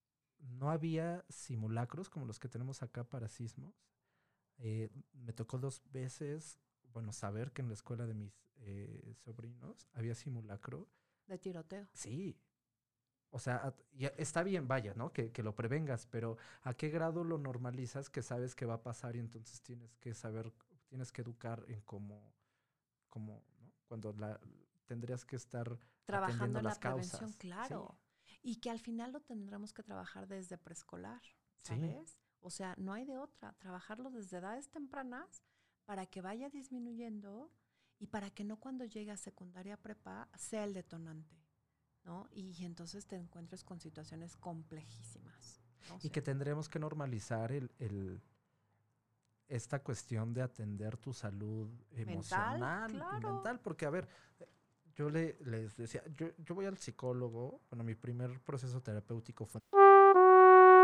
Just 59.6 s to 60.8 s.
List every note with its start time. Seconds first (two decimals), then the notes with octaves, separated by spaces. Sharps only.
59.76 G4
60.15 F#4